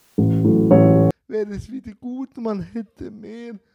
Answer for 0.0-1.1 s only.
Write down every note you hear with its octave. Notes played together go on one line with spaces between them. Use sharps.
A1
A2 F#3
A1 C#5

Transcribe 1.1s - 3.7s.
wäre es wieder gut, man hätte mehr